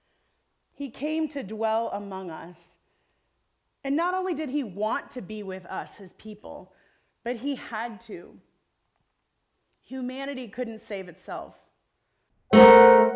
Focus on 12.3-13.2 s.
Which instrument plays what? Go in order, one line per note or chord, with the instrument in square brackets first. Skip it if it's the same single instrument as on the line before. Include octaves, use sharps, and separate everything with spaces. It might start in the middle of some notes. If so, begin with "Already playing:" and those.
[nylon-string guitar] A3 A#4 [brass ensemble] C5 F#5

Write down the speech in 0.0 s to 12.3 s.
He came to dwell among us. And not only did he want to be with us, his people, but he had to. Humanity couldn't save itself.